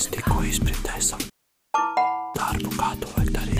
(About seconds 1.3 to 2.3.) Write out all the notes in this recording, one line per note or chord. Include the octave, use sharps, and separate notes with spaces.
E4 B4 A5 D6
F#5 B5